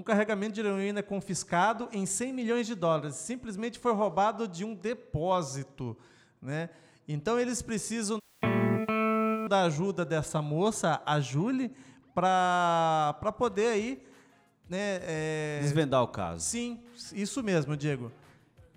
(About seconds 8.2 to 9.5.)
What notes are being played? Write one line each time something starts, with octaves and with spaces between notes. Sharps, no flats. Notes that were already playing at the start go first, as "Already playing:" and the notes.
A#2 G3 A3
A3